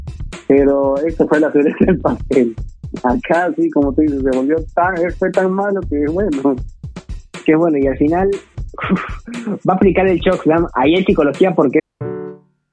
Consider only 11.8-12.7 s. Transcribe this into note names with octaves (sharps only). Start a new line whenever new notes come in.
D3 F#3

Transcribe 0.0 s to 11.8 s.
Pero esto fue la cereza del pastel. Acá, sí, como tú dices, se volvió tan, fue tan malo que, bueno, que bueno, y al final va a aplicar el chokeslam. Ahí hay psicología porque